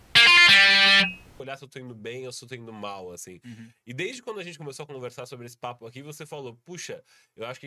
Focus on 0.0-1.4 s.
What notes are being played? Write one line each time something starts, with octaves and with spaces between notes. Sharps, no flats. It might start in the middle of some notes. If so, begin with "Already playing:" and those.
A#3
F4
F4
G3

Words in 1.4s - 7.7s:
olhar se eu tô indo bem ou se eu tô indo mal, assim? Uhum. E desde quando a gente começou a conversar sobre esse papo aqui, você falou, puxa, eu acho que